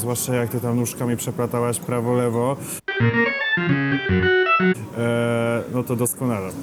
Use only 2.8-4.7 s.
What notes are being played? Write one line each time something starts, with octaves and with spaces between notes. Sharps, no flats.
G4
A#2
A#3
C#5
A5
F3
C#3
G4
F#2
F#4
E5
F#3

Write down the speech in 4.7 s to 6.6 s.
e, no to doskonale.